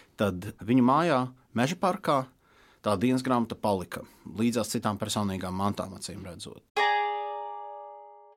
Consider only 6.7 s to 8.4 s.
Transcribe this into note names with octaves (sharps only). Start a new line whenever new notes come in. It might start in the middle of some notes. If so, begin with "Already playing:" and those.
G#4 D5 A#5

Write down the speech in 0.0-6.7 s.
Tad viņa mājā, Meža parkā, tā dienas grāmata palika līdzās citām personīgām mantām, acīm redzot.